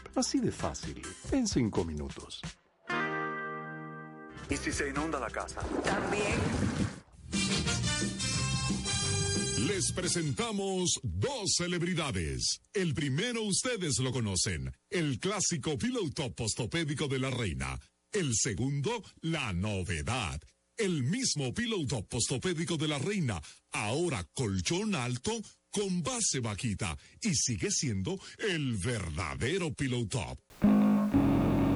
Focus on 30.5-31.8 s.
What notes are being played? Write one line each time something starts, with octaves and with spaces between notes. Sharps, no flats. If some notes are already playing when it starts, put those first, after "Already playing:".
G#3 C4
F#1 G#2 C#4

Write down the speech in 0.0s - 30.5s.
Así de fácil, en cinco minutos. ¿Y si se inunda la casa? También. Les presentamos dos celebridades. El primero ustedes lo conocen, el clásico Pillow Top postopédico de la reina. El segundo, la novedad. El mismo Pillow Top postopédico de la reina, ahora colchón alto con base vaquita y sigue siendo el verdadero Pillow Top.